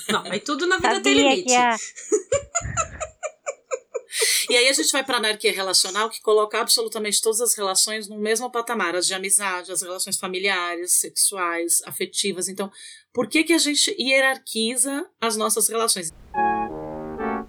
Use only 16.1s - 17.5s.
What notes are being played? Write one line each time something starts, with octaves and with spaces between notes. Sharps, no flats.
A2 F#3 F#4 G#5
D#2
A3 A#3 C#4 F#4 G4 A4